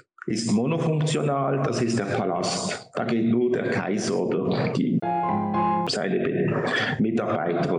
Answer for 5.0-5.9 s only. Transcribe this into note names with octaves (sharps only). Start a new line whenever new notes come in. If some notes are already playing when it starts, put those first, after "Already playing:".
F3 F5 G#5
C6
G#2 G5 B5
F3 G#5 C6